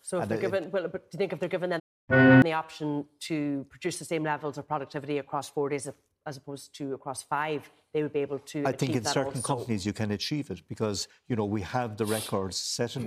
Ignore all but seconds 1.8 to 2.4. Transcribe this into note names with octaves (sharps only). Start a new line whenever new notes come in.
C3 F#4